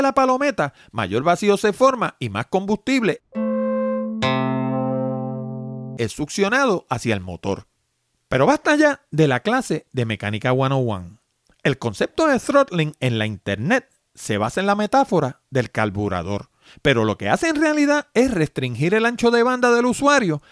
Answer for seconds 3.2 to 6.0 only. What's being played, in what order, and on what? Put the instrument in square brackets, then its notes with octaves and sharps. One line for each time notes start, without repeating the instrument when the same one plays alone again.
[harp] A3 [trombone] C5
[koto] C3 [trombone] C4